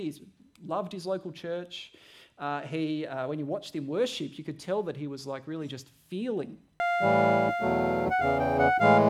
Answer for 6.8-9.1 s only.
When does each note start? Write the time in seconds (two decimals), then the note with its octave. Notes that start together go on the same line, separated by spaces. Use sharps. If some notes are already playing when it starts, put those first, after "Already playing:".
Already playing: F5
7.01 A2 E3 G3
7.61 E2 B2 F#3 A3
8.10 F#5
8.20 E2 C#3 E3 F5
8.39 G5
8.59 F#5
8.80 A2 E3 G#3 F5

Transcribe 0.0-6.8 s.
He loved his local church. Uh, he, uh, when you watched him worship, you could tell that he was like really just feeling